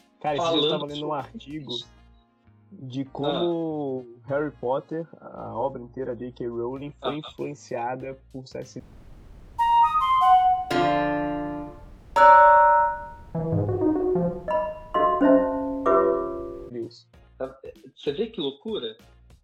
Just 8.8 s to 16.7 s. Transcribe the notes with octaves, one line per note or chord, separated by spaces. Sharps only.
A#5
D#6
C6
F#5
D3 F3 F4
C#5 D5 A#5 E6 F#6
E3
G#2
F#4
D#4
F#4
F3
D#5 B5
F#4 A4 D#5 F5 C6
C#4 C5 D#5 E5 A5
F4 G4 B4 C#5 E5 D6